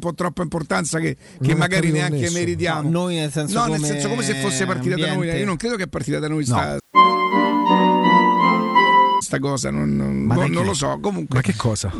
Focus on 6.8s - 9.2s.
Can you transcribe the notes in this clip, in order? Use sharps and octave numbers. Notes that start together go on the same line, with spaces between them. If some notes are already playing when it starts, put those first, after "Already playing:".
F#3 A#3 D4 C6
G3 A#3 D4 B5
F#3 B3 D4 A#5
F3 A#3 D4 B5
F3 A3 C4 C6
G3 C4 B5